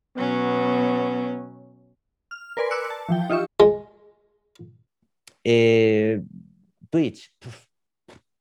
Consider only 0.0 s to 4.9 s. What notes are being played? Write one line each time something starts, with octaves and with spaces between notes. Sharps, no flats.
B2 F#3 B3 C#4
F6
A#4 B4 D5 G#5 C6
D6 E6 F#6 C#7
A5
E3 F3 G5
D#4 F4 G4 E5 C#6
G#3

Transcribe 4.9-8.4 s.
Eh, Twitch,